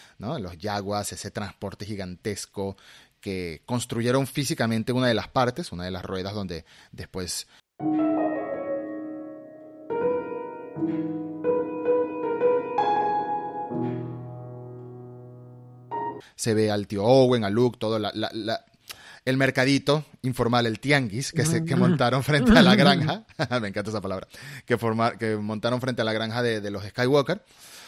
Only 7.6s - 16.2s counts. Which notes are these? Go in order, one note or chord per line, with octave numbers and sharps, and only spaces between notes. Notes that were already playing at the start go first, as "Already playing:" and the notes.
D#2 D#3 F#5
E5
D#5
C#5
C#5
A#4
B4
G#2 E3
B4
A#4
B4
A#4
B4
G#5
G#5
E2 B2
A#5